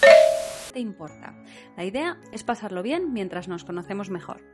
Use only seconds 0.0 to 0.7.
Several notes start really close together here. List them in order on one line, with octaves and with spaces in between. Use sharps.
C#5 E5 D#5